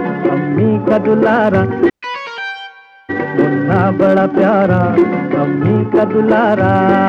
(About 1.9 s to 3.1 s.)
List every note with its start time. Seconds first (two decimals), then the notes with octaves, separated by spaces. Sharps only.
2.04 B4
2.15 C#5
2.27 A#4
2.38 G5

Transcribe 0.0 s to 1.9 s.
अम्मी का दुलारा।